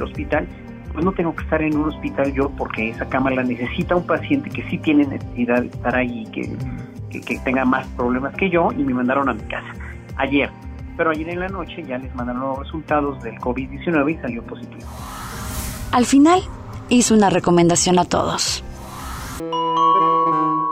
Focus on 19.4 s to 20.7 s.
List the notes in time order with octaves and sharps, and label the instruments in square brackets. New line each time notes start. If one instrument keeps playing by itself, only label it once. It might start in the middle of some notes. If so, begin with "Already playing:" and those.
Already playing: [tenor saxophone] E3
[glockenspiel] B5
C#6
[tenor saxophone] G3
E3
E3
D#3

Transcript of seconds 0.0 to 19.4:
hospital, pues no tengo que estar en un hospital yo porque esa cama la necesita un paciente que sí tiene necesidad de estar ahí, que, que, tenga más problemas que yo y me mandaron a mi casa ayer. Pero ayer en la noche ya les mandaron los resultados del COVID-19 y salió positivo. Al final hizo una recomendación a todos.